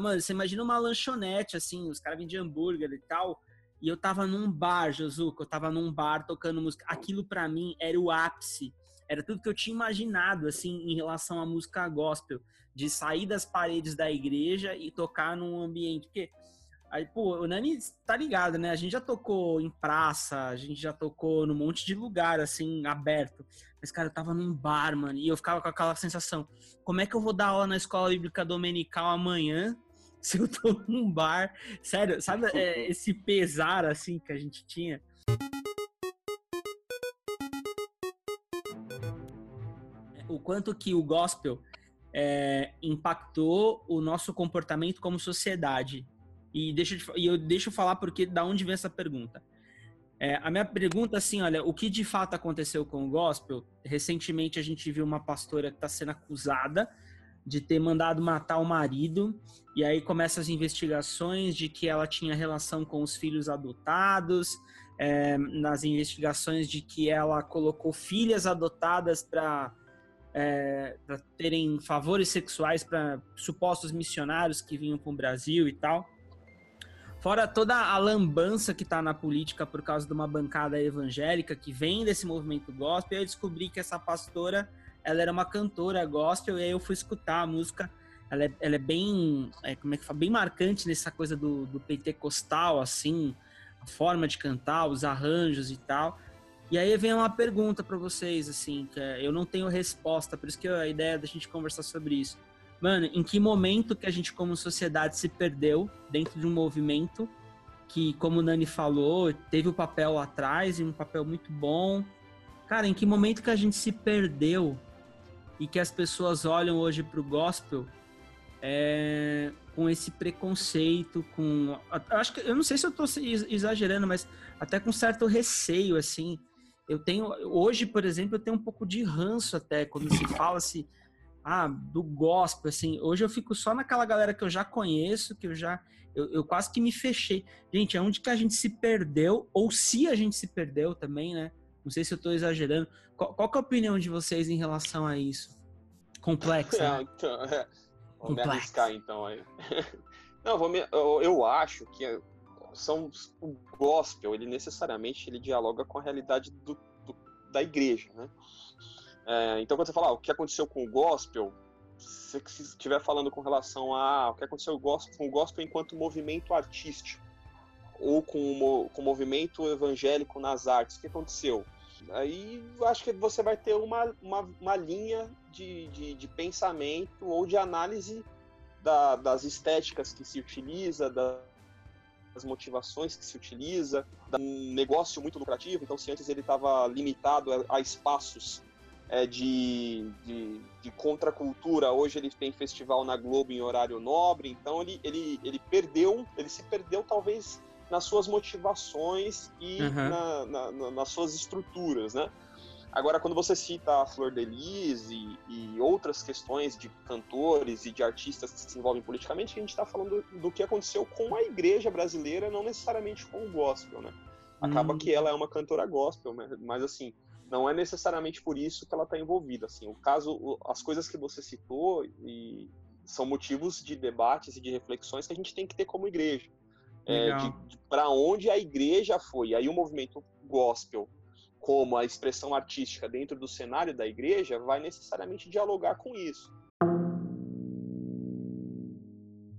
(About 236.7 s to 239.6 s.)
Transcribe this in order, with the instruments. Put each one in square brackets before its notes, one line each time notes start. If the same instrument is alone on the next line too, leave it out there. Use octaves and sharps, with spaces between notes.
[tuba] B1 [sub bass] G#2 [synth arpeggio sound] F3